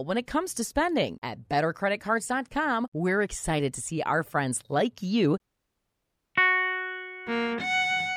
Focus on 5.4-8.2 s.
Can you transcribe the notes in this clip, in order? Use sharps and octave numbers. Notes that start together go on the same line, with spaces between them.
F#4
A#3
F#5